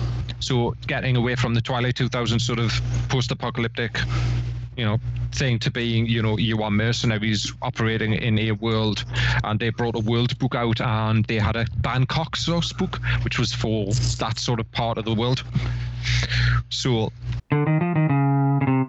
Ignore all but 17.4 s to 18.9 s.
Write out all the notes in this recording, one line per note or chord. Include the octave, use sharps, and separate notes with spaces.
D3
D#3
F3
D#3
C#3
C#3
C3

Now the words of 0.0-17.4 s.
So getting away from the Twilight 2000 sort of post-apocalyptic, you know, thing to being, you know, you are mercenaries operating in a world, and they brought a world book out, and they had a Bangkok source book, which was for that sort of part of the world. So